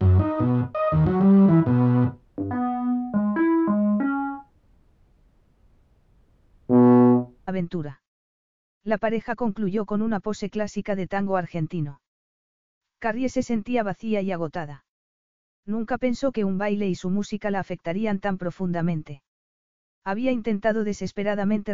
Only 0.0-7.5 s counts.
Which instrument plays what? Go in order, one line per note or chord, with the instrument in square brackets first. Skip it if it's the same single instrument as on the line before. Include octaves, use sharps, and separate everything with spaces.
[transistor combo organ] F#2
D#4
B2
D#5
D#2
F#3
G3
E3
B2
[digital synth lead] G2
B3
G#3
E4
G#3
C#4
[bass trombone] B2